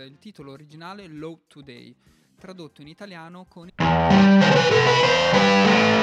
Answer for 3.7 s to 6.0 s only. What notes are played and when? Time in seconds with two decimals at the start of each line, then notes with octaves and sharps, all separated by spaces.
3.80 E2
4.10 G3
4.41 D#3 C5
4.52 C5
4.56 B4
4.71 C3 A4
4.87 B4
5.02 E2 C5
5.33 G3 B4
5.64 A3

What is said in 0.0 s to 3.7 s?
il titolo originale Low Today, tradotto in italiano con